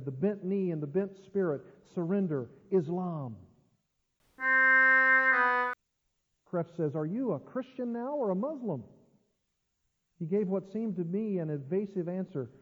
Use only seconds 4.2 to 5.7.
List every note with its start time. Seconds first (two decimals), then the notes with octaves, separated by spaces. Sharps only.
4.41 C4
5.32 B3